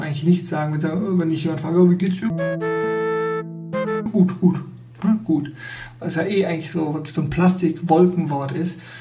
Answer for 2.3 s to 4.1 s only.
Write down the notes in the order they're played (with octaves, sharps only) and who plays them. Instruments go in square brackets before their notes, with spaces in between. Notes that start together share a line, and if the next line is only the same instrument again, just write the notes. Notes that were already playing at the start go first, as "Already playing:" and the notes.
Already playing: [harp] E3
[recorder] C#5
A4
[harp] A3
[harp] G#3 [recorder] C5
[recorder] A4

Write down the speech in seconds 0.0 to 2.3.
eigentlich nichts sagen will, oh, wenn ich jemand frage, oh, wie geht's dir?